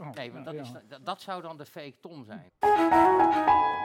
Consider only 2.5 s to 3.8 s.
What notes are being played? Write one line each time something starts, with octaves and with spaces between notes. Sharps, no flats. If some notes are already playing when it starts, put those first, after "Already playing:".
G#4 G#5
E4
E4 F#5 A#5
F#4
E4 G#5
D#4
G#5 B5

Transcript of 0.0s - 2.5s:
Oh, nee, want nou, dat, ja. is, dat, dat zou dan de fake Tom zijn.